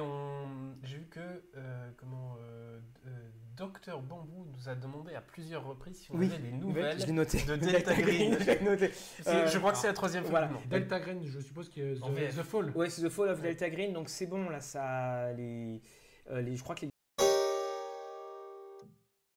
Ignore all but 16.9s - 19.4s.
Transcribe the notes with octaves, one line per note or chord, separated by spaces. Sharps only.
D#4 G4 A#4 C#5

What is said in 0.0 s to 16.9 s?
on, j'ai vu que euh, comment euh, euh, Docteur Bambou nous a demandé à plusieurs reprises si on Oui, avait des nouvelles. Je noté. de Delta Green. Je noté. Euh, je crois que c'est la troisième fois. voilà. Delta Green, je suppose que En The. The Fall. Ouais, c'est The Fall of Delta Green, donc c'est bon là, ça les. euh, les- je crois qu'il